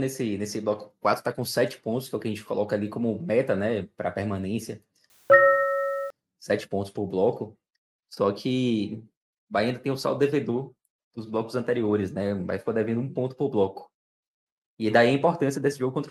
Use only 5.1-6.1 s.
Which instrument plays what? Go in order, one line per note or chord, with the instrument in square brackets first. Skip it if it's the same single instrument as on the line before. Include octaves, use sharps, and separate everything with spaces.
[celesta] C#5 E6 A#6